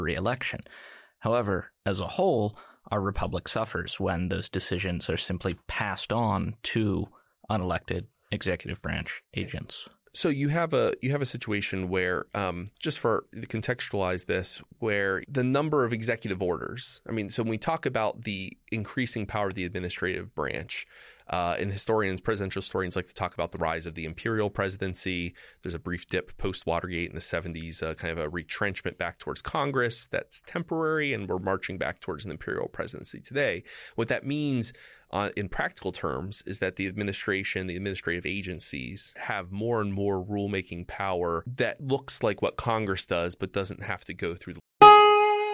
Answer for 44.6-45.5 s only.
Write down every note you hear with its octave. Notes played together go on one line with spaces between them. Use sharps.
G#4